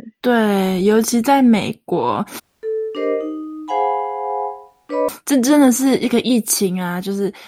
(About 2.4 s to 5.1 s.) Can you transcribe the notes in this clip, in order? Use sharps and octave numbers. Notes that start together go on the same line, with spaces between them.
A4
D4 G4 A#4 C5 D#5
D#4
G#4 C5 F5 F#5 G#5 B5
D4 B4 C#5 D#5 B5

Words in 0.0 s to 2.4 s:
对，尤其在美国，